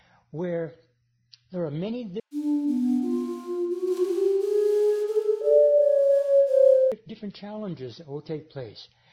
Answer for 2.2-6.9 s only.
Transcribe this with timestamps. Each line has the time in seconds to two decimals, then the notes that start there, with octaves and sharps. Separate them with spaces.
2.33 D4
2.67 B3
3.02 F4
3.71 F#4
3.88 F4
3.97 F#4
4.05 G4
4.40 G#4
5.08 A4
5.16 G#4
5.22 A4
5.43 D5
5.78 C#5
6.47 C5